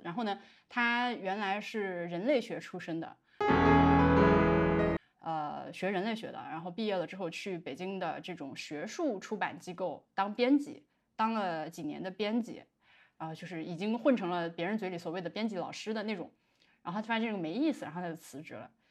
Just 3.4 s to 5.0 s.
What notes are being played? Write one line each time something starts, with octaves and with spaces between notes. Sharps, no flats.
G#4
E1 E2 B2 G#3 C#4 A4
G#4
B4
F#1 F#2 E3 G#3
D#5